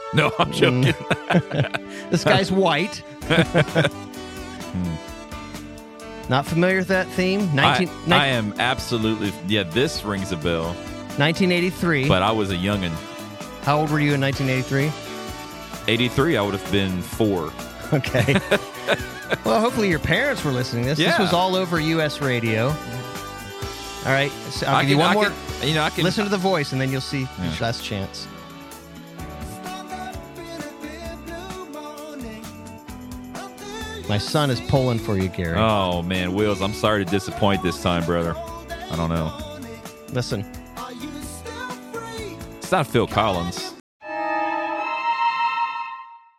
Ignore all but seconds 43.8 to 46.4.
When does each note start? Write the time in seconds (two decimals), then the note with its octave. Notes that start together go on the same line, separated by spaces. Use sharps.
44.04 D#4 E4 G#5 A5
44.78 A#5 C6 E6